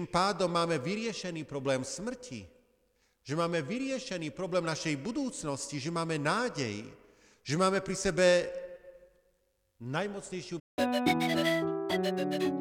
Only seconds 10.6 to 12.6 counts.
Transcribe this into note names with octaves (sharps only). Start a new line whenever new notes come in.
B3 C#5
D5
E3 F#5
F#5
E5
E4 D5
E5
G4
F#3 E5
D5
D3 C#5
D5
F#4
C#4